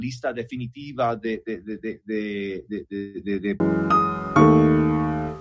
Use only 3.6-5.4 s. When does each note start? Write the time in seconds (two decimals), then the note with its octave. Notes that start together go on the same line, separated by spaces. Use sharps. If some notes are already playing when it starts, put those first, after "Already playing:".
Already playing: F#2 E3 G#3
3.90 D#6
4.36 D#2 D#3 A3 C#6